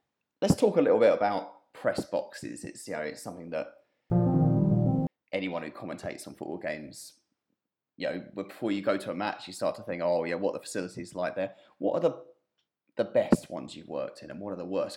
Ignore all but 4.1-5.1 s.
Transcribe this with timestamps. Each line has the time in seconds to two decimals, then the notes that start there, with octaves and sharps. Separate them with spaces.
4.11 A#2 F3
4.26 C4
4.34 D#3
4.41 A#2
4.56 G3
4.71 A#2
4.86 C4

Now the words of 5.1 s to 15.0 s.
anyone who commentates on football games, you know, before you go to a match, you start to think, oh yeah, what the facilities like there? What are the the best ones you've worked in and what are the worst?